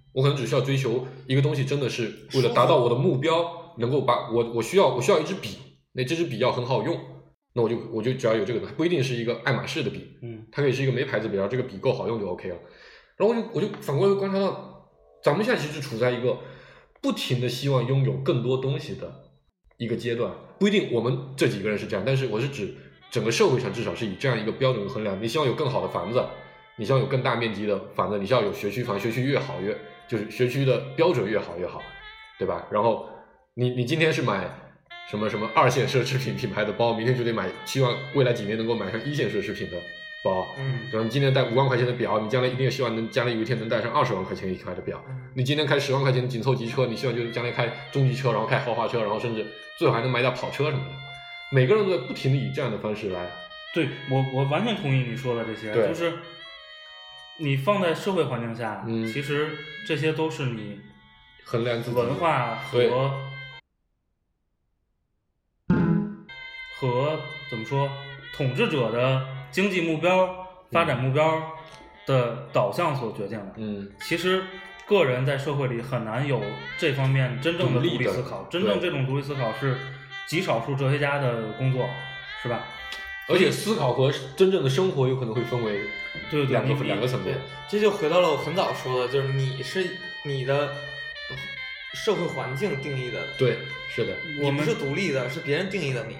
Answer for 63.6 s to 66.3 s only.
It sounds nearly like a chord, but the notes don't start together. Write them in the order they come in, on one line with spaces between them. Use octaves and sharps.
F3 A#3 G#3 E3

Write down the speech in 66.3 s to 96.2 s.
和怎么说统治者的经济目标、发展目标的导向所决定的。嗯。其实个人在社会里很难有这方面真正的独独立思考，真正这种独立思考是极少数哲学家的工作，是吧？而且思考和真正的生活有可能会分为两个两个层面。，这就回到了我很早说的，就是你是你的社会环境定义的，对，是的，我们你不是独立的，是别人定义的你。